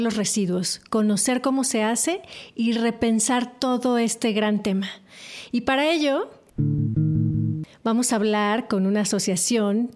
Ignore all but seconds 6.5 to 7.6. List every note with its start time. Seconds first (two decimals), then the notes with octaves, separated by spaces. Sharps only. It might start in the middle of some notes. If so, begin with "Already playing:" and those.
6.58 A2 D3
6.78 A2
6.96 A2 D#3
7.15 A2
7.34 A2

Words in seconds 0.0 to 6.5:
los residuos, conocer cómo se hace y repensar todo este gran tema. Y para ello